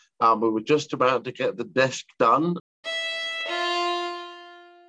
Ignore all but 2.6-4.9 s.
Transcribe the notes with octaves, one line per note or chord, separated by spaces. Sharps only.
E5
F4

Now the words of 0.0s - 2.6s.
Um, we were just about to get the desk done.